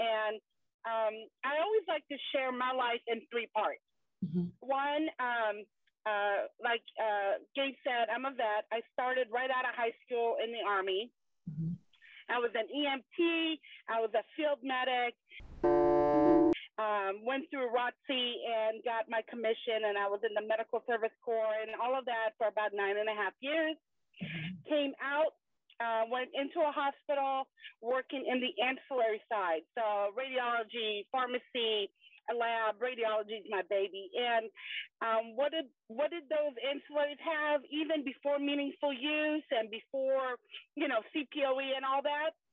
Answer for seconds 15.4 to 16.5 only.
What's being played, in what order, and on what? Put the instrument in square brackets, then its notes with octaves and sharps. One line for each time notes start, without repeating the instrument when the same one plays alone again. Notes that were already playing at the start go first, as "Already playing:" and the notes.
[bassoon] D3 [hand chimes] F4
[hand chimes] D#4
F4
E4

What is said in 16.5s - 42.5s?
um, went through ROTC and got my commission, and I was in the Medical Service Corps and all of that for about nine and a half years. Came out, uh, went into a hospital working in the ancillary side, so radiology, pharmacy, a lab. Radiology is my baby. And um, what did what did those ancillaries have even before meaningful use and before you know CPOE and all that?